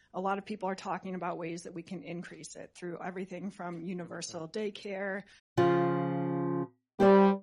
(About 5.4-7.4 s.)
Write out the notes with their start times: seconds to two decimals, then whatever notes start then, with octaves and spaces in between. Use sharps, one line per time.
5.57 C#3 F3 F4
7.00 G3 G4 C5 D5